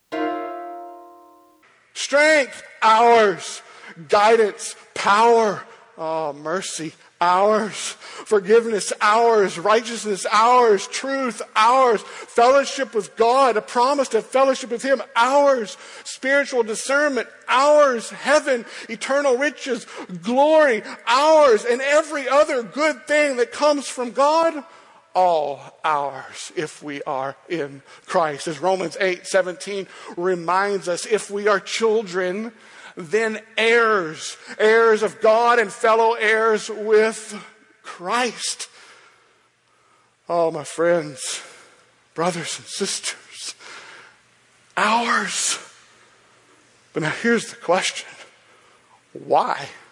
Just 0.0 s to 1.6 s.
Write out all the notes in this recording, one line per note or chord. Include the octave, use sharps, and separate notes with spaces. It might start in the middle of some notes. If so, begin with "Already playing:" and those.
D#4 F4 A#4 C#5 E5 F5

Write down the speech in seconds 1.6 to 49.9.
strength, ours. Guidance, power, oh, mercy, ours. Forgiveness, ours. Righteousness, ours. Truth, ours. Fellowship with God, a promise to fellowship with Him, ours. Spiritual discernment, ours. Heaven, eternal riches, glory, ours. And every other good thing that comes from God, all ours if we are in Christ. As Romans 8 17 reminds us, if we are children, then heirs, heirs of God and fellow heirs with Christ. Oh, my friends, brothers and sisters, ours. But now here's the question why?